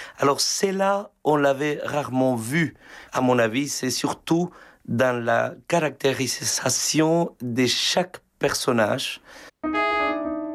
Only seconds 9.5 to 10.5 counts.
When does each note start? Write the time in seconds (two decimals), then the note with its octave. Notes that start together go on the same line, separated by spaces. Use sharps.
9.64 D#4
9.74 E4 G#4
9.91 E4
9.99 D4
10.07 D#4
10.25 D#4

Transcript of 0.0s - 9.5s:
Alors c'est là, on l'avait rarement vu, à mon avis, c'est surtout dans la caractérisation de chaque personnage